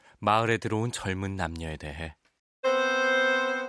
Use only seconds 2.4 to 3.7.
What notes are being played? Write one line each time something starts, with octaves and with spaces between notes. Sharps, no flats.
B3 C4 C5